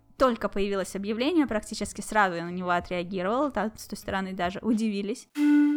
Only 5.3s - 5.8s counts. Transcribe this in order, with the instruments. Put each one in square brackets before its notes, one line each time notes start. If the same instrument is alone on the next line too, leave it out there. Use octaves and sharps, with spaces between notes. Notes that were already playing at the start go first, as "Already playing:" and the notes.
[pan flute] D4